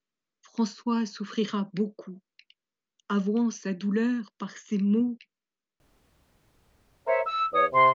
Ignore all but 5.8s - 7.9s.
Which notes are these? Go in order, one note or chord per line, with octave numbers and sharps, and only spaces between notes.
A#4 C5 C#5 E5
E6
E2 C#5 D#6
C3 C6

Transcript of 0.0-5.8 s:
François souffrira beaucoup, avouant sa douleur par ces mots